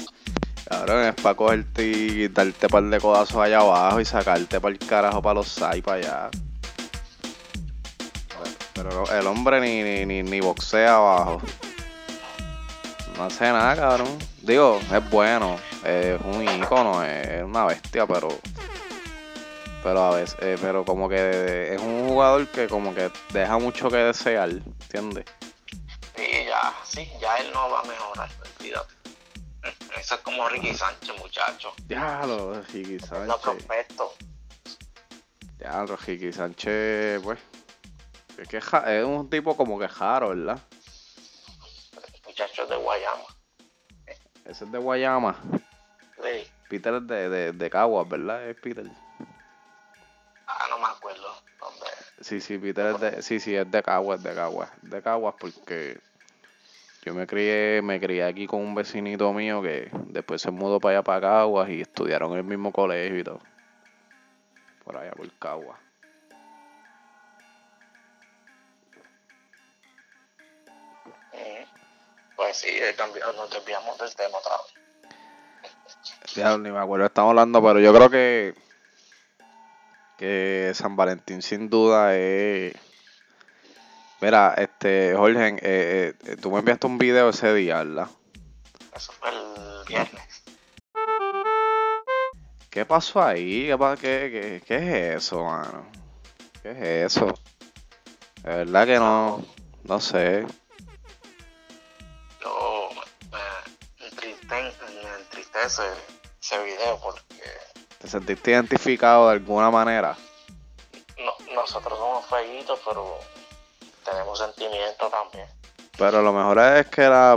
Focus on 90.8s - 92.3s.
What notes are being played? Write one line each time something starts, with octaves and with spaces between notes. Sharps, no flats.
A4
A4
G4
G4
A4
C5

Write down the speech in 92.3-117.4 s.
¿Qué pasó ahí? ¿Qué, qué, qué, qué es eso, mano? ¿Qué es eso? De verdad que no, no sé. Yo me, entriste- me entristece ese video porque ¿Te sentiste identificado de alguna manera? no, nosotros somos feitos, pero tenemos sentimientos también. Pero lo mejor es que la,